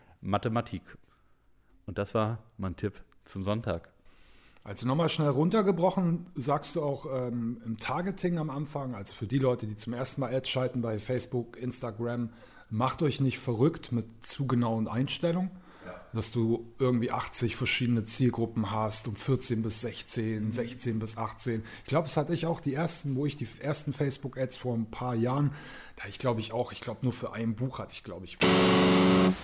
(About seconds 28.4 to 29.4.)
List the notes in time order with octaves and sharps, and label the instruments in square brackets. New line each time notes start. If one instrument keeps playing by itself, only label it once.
[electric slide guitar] F#3 C#4 F#4 A4 C#5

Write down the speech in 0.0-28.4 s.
Mathematik. Und das war mein Tipp zum Sonntag. Also nochmal schnell runtergebrochen, sagst du auch ähm, im Targeting am Anfang, also für die Leute, die zum ersten Mal Ads schalten bei Facebook, Instagram, macht euch nicht verrückt mit zu genauen Einstellungen, dass du irgendwie 80 verschiedene Zielgruppen hast, um 14 bis 16, 16 bis 18. Ich glaube, es hatte ich auch die ersten, wo ich die ersten Facebook-Ads vor ein paar Jahren, da ich glaube ich auch, ich glaube nur für ein Buch hatte ich, glaube ich,